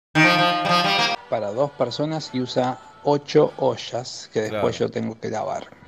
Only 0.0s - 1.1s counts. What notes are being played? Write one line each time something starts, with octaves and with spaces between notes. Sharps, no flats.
D#3
F3
F3
G3
F3
G3
A#3